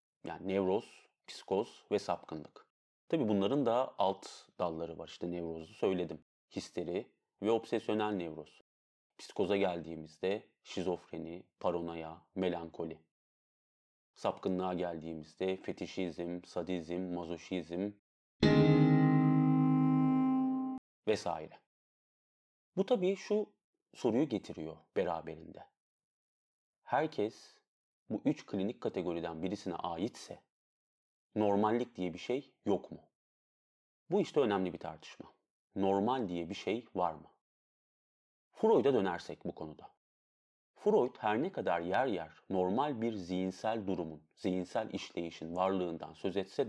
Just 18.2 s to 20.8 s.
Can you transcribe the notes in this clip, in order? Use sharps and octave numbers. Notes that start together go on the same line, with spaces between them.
D3 D#3 G#3 C4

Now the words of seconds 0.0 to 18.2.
Yani nevroz, psikoz ve sapkınlık. Tabi bunların da alt dalları var. İşte nevrozu söyledim. Histeri ve obsesyonel nevroz. Psikoza geldiğimizde şizofreni, paranoya, melankoli. sapkınlığa geldiğimizde fetişizm, sadizm, mazoşizm